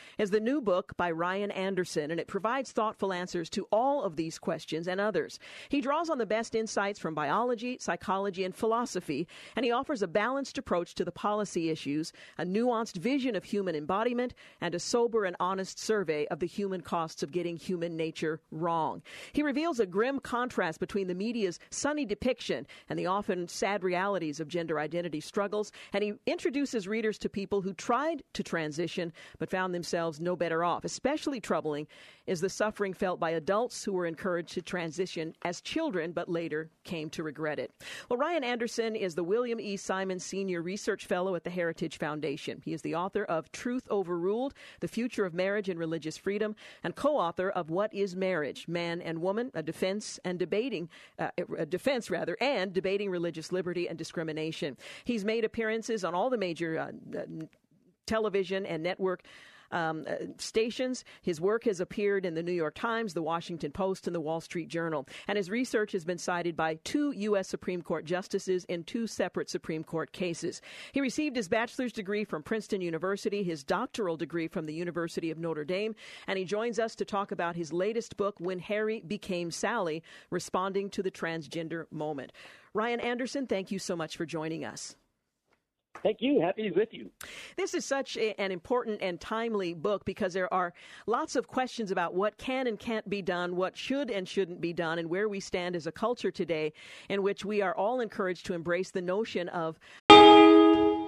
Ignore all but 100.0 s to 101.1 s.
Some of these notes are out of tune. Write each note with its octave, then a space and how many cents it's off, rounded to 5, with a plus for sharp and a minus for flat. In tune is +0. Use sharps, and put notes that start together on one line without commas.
E4 -25 G#4 +0